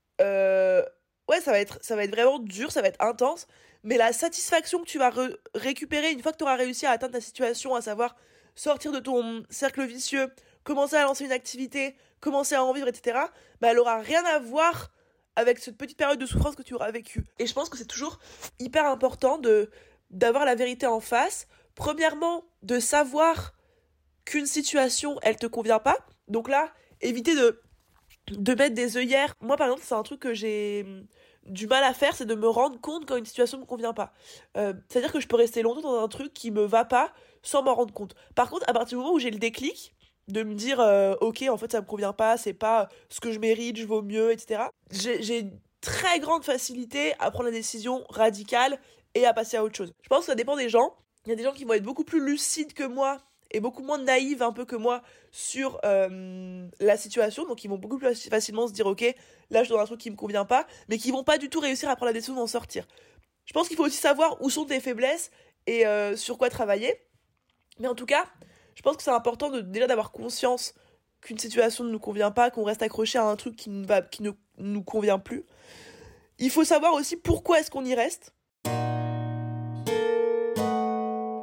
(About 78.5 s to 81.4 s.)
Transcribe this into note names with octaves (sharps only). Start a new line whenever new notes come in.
A#2 D#4 F#4
A#3 A4 A#4
A3 B4 D#5 F#5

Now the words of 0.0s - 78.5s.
euh, ouais, ça va être, ça va être vraiment dur, ça va être intense, mais la satisfaction que tu vas récupérer une fois que tu auras réussi à atteindre ta situation, à savoir sortir de ton cercle vicieux, commencer à lancer une activité, commencer à en vivre, etc., bah, elle aura rien à voir avec cette petite période de souffrance que tu auras vécue. Et je pense que c'est toujours hyper important de, d'avoir la vérité en face. Premièrement, de savoir qu'une situation, elle te convient pas. Donc là, éviter de de mettre des œillères. Moi, par exemple, c'est un truc que j'ai hum, du mal à faire, c'est de me rendre compte quand une situation me convient pas. Euh, C'est-à-dire que je peux rester longtemps dans un truc qui me va pas sans m'en rendre compte. Par contre, à partir du moment où j'ai le déclic, de me dire euh, ok en fait ça me convient pas c'est pas ce que je mérite je vaux mieux etc j'ai très grande facilité à prendre la décision radicale et à passer à autre chose je pense que ça dépend des gens il y a des gens qui vont être beaucoup plus lucides que moi beaucoup moins naïve un peu que moi sur euh, la situation, donc ils vont beaucoup plus facilement se dire ok, là je dans un truc qui me convient pas, mais qui vont pas du tout réussir à prendre la décision d'en sortir. Je pense qu'il faut aussi savoir où sont tes faiblesses et euh, sur quoi travailler. Mais en tout cas, je pense que c'est important de déjà d'avoir conscience qu'une situation ne nous convient pas, qu'on reste accroché à un truc qui ne va, qui ne nous convient plus. Il faut savoir aussi pourquoi est-ce qu'on y reste,